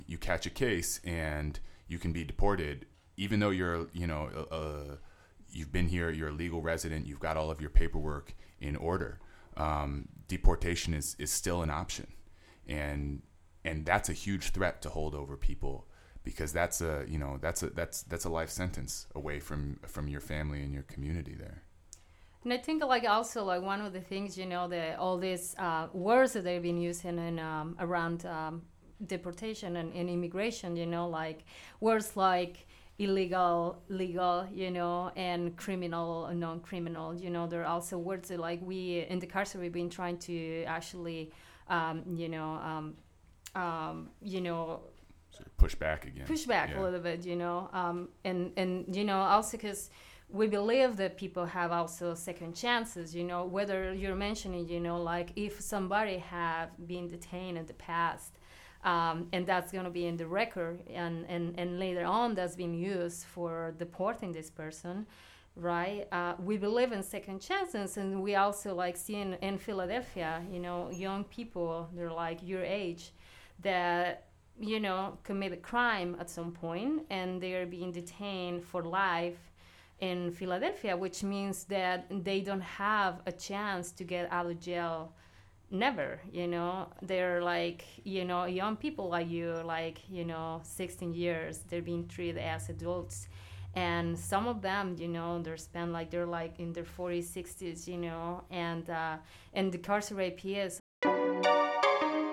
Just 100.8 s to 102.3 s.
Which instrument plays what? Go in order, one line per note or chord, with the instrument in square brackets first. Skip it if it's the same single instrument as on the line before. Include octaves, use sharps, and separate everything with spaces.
[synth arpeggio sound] F#3 D4 B4
D5 F#5 A#5 D6
G#4 C#5 C6 D6
D#4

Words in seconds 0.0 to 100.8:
you catch a case and you can be deported, even though you're you know uh, you've been here, you're a legal resident, you've got all of your paperwork in order um, deportation is, is still an option, and and that's a huge threat to hold over people because that's a you know that's a that's that's a life sentence away from from your family and your community there. And I think like also like one of the things you know that all these uh, words that they've been using in um, around um, deportation and, and immigration, you know, like words like illegal, legal, you know, and criminal, non-criminal. You know, there are also words that like we in Decarcerate we've been trying to actually, um, you know, um, um, you know, of push back again. Push back yeah. a little bit, you know, um, and and you know also because we believe that people have also second chances you know whether you're mentioning you know like if somebody have been detained in the past um, and that's going to be in the record and, and, and later on that's been used for deporting this person right? Uh, we believe in second chances and we also like seeing in philadelphia you know young people they're like your age that you know commit a crime at some point and they're being detained for life in philadelphia which means that they don't have a chance to get out of jail never you know? They're like you know young people like you like you know 16 years they're being treated as adults. And some of them you know they're spent like they're like in their 40s 60s you know? And uh, and the Decarcerate PA is